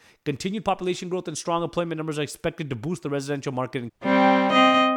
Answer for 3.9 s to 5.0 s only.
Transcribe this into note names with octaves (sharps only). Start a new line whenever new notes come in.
G3 C4
C4 D#5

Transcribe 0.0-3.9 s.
Continued population growth and strong employment numbers are expected to boost the residential market in